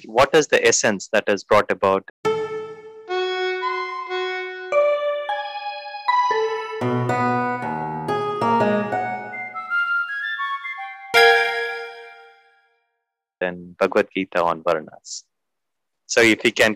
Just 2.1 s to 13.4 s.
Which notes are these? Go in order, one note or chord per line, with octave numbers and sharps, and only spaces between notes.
A4
F#4
C6
F#4
D5
G#5
B5
A4
B2
B3
D#2
G#4
A#3
G#3
F#5
C7
E6
F6
F6
G#6
A6
C#6
C7
G5
A#4 F5 G5 G#6